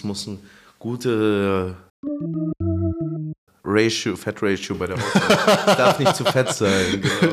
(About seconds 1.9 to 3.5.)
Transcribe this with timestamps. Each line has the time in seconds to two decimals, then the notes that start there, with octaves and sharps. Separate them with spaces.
2.03 C#4
2.07 D4
2.20 E3
2.34 D#4
2.60 F#2 E4
3.00 D#3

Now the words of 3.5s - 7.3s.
Ratio, Fett Ratio bei der Haut darf nicht zu fett sein. Genau.